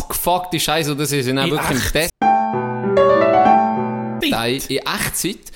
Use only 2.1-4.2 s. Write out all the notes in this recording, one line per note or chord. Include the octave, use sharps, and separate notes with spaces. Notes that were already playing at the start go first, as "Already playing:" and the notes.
A3 G5
B2
G3
C#5
D5
A2
E5
F#5
A3 G5
B2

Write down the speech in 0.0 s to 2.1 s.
Abgefuckte Scheiße, das ist In wirklich im?